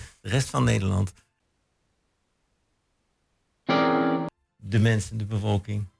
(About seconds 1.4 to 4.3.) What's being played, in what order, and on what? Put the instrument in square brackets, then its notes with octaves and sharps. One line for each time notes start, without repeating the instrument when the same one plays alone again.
[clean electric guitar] E3 C4 C#4 G#4 A#4 D5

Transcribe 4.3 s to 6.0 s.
De mensen, de bevolking.